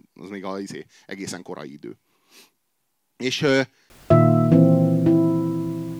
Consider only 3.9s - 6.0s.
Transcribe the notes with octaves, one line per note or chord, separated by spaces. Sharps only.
A#2 D#3 F4 E5
E3 C4
E4